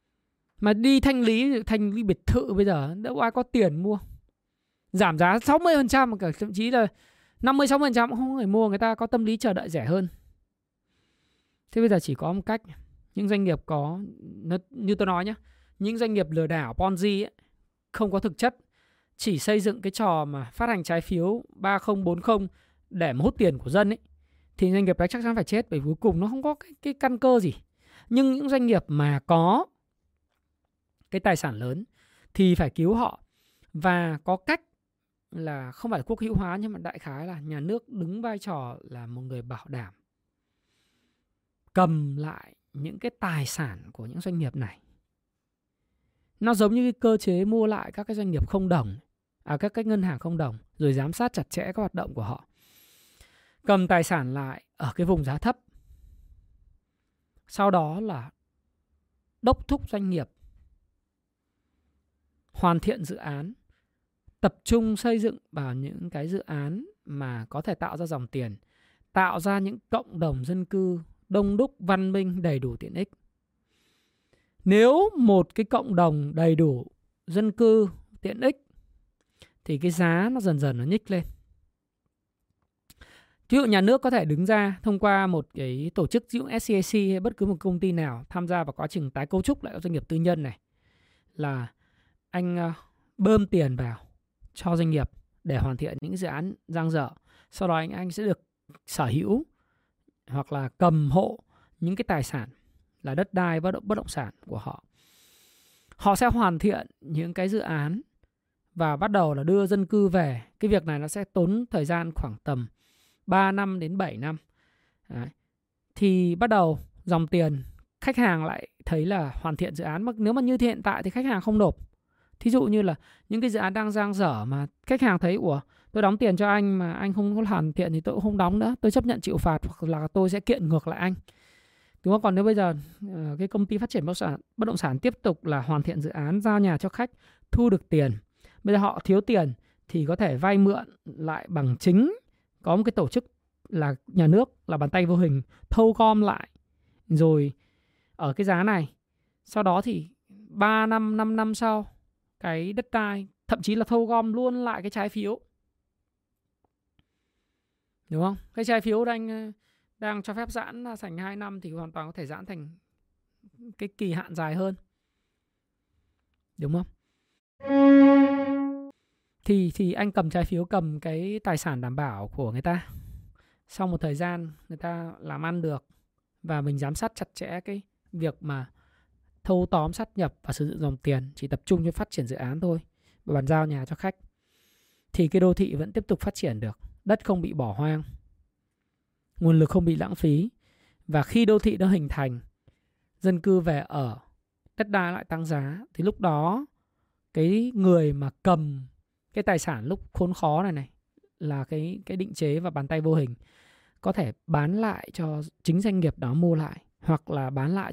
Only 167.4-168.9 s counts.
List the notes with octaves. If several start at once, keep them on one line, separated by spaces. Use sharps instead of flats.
C#4